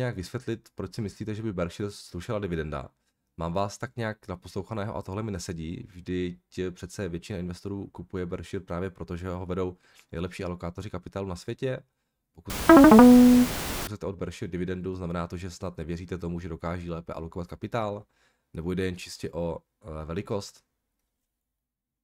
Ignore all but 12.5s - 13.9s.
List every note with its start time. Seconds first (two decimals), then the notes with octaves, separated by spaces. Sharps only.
12.69 E4
12.77 C#4
12.84 D#4
12.91 A3
12.99 B3